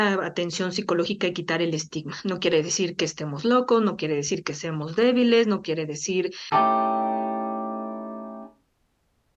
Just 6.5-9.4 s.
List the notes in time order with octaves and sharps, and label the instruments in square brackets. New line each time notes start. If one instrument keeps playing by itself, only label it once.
[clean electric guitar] A3 C#4 D#4 E4 G4 A4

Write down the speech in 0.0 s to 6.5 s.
a atención psicológica y quitar el estigma. No quiere decir que estemos locos, no quiere decir que seamos débiles, no quiere decir